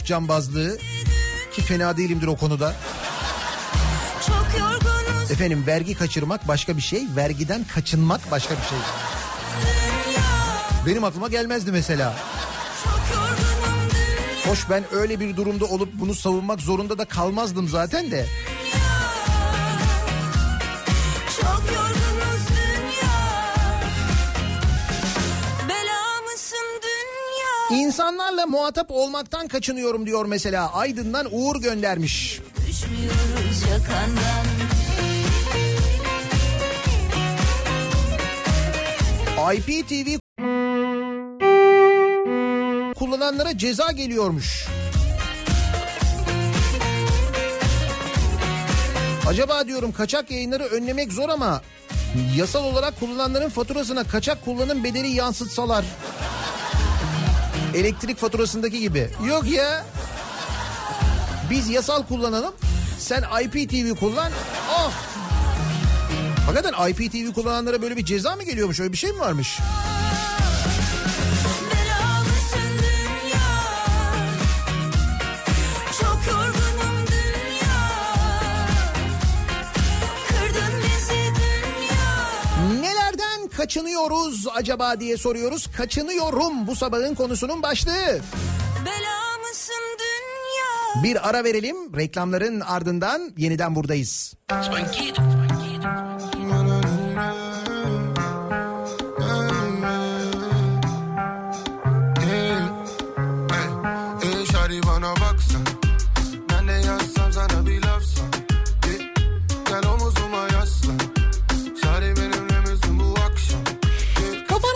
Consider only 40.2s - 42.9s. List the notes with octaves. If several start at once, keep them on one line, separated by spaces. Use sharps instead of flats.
B3
G4
B3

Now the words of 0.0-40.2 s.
cambazlığı ki fena değilimdir o konuda. Efendim vergi kaçırmak başka bir şey, vergiden kaçınmak başka bir şey. Benim aklıma gelmezdi mesela. Hoş ben öyle bir durumda olup bunu savunmak zorunda da kalmazdım zaten de. İnsanlarla muhatap olmaktan kaçınıyorum diyor mesela. Aydın'dan Uğur göndermiş. Düşmüyoruz yakandan IPTV